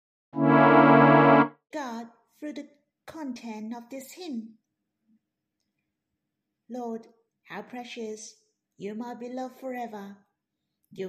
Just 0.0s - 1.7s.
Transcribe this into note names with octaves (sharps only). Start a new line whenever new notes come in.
D3 A#3 C#4 E4